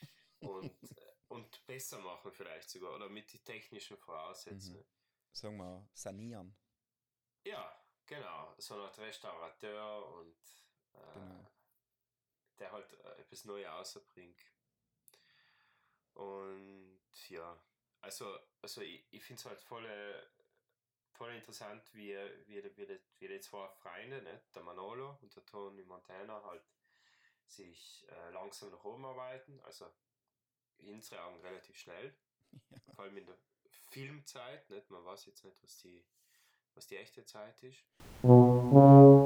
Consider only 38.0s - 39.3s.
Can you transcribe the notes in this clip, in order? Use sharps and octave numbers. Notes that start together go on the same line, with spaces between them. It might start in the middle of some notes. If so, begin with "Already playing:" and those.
B2
C#3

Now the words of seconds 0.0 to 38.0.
und, äh, und besser machen vielleicht sogar oder mit den technischen Voraussetzungen. Sagen wir sanieren. Ja, genau. So Art Restaurateur und äh, Genau. der halt äh, etwas Neues rausbringt. Und ja, also, also ich, ich finde es halt voll, voll interessant, wie, wie, wie, wie, wie die zwei Freunde, ne, der Manolo und der Tony Montana, halt sich äh, langsam nach oben arbeiten. Also in unseren Augen relativ schnell. Ja. Vor allem in der Filmzeit. Nicht? Man weiß jetzt nicht, was die, was die echte Zeit ist.